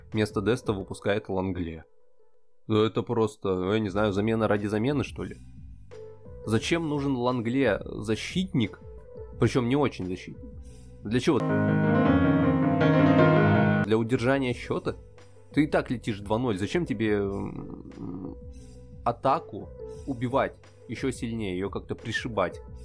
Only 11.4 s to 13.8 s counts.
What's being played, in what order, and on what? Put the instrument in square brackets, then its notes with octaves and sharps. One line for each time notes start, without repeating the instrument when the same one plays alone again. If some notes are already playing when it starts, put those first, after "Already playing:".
Already playing: [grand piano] D#3 C4
G#2
D#3
G2 A#3
C4
F2 C#4
D#3
D#3 C4
G2
D#3 C#4
C4
G2
D#4
D#3 F4
G#2
D#3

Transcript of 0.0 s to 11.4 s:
вместо Деста выпускает Лангле. Это просто, я не знаю, замена ради замены, что ли? Зачем нужен Лангле защитник? Причем не очень защитник. Для чего?